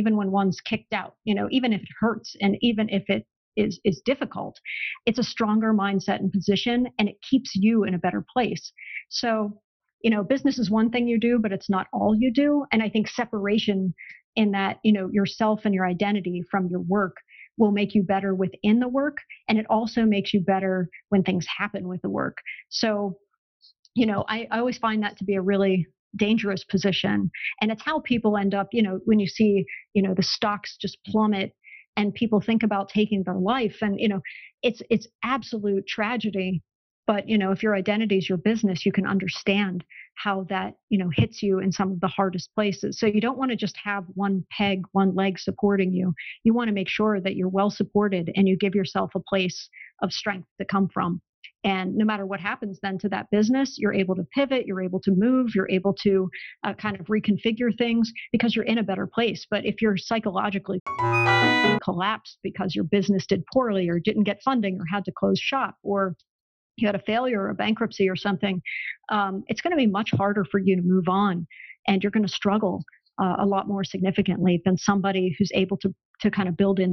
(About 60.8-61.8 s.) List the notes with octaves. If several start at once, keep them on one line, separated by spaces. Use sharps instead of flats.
C#6
A#2 B5
D#6
B4 G5 D6 F6
B3 D#4
C#3 G#3 A#3